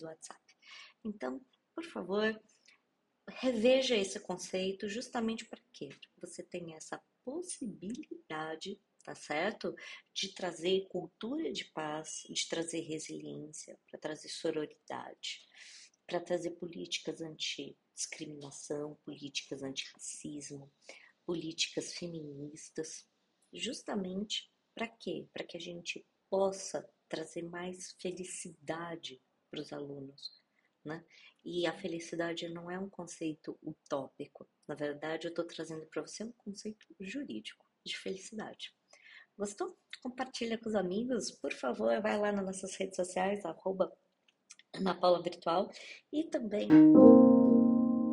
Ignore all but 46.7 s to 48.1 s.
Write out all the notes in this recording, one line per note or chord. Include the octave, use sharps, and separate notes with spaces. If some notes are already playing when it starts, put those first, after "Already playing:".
Already playing: D#3
C4
A#3
A#3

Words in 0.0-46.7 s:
do WhatsApp. Então, por favor, reveja esse conceito justamente para quê? Você tem essa possibilidade tá certo? De trazer cultura de paz, de trazer resiliência, para trazer sororidade, para trazer políticas anti-discriminação, políticas anti-racismo, políticas feministas, justamente para quê? Para que a gente possa trazer mais felicidade para os alunos. Né? E a felicidade não é um conceito utópico. Na verdade, eu estou trazendo para você um conceito jurídico de felicidade. Gostou? Compartilha com os amigos. Por favor, vai lá nas nossas redes sociais, arroba Ana Paula Virtual e também